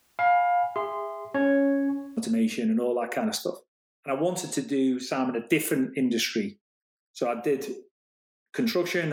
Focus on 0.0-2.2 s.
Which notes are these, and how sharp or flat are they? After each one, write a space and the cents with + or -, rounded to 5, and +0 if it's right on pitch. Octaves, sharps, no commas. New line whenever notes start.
F5 +20 G#5 +0 B5 -15
G#4 -30 E5 +0 C6 -15
C#4 +5 C#5 +0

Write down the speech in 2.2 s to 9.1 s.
automation and all that kind of stuff. And I wanted to do some in a different industry. So I did construction.